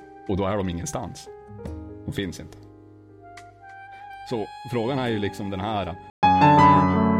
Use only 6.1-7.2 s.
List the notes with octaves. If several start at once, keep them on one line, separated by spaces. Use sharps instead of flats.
F#2 G#5
D3 A5
F#2 B5
F#2
A3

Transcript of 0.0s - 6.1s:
Och då är de ingenstans. De finns inte. Så frågan är ju liksom den här,